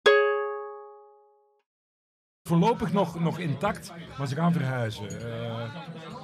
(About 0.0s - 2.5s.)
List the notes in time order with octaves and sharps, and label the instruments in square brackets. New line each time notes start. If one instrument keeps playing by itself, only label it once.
[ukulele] G#4 C#5